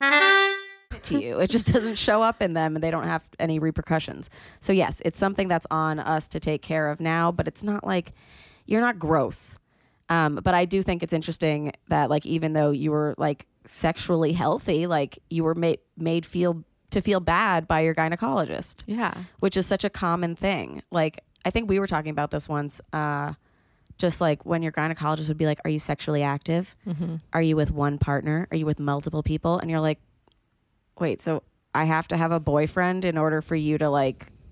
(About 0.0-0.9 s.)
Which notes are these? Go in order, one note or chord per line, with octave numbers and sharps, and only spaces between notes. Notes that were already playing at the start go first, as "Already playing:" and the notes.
C#4
D4
G4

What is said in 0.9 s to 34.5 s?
to you it just doesn't show up in them and they don't have any repercussions so yes it's something that's on us to take care of now but it's not like you're not gross um, but i do think it's interesting that like even though you were like sexually healthy like you were made made feel to feel bad by your gynecologist Yeah. which is such a common thing. Like I think we were talking about this once. Uh, just like when your gynecologist would be like, "Are you sexually active? Are you with one partner? Are you with multiple people?" And you're like, "Wait, so I have to have a boyfriend in order for you to like